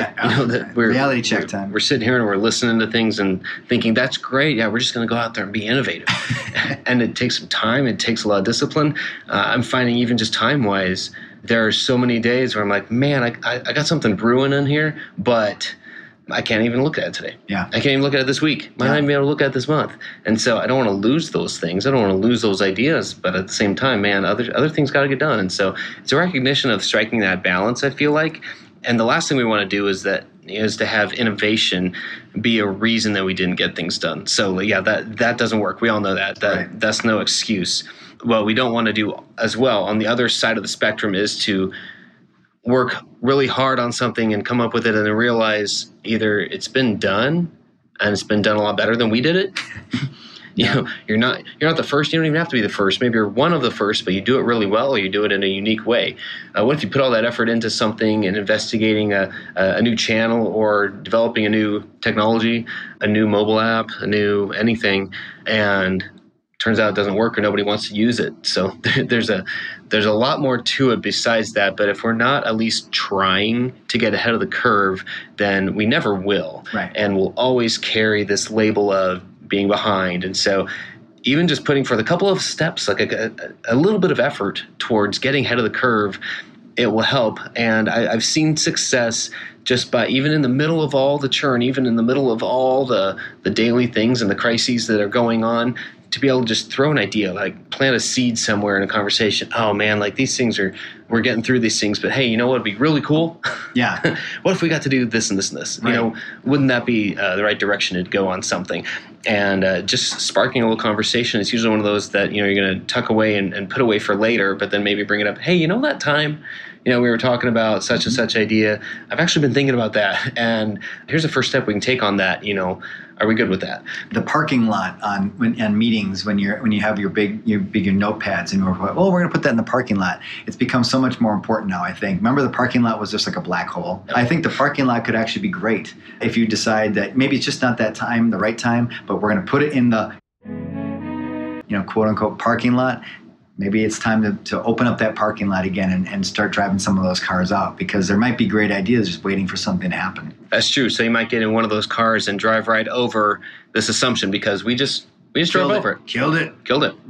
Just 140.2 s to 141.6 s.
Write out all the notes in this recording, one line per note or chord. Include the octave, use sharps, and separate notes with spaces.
F#2 C#3 E3 G#3 B3
A3 C#4
B3 D#4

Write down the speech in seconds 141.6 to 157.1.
you know quote unquote parking lot maybe it's time to, to open up that parking lot again and, and start driving some of those cars out because there might be great ideas just waiting for something to happen. That's true. So you might get in one of those cars and drive right over this assumption because we just we just Killed drove it. over it. Killed it. Killed it.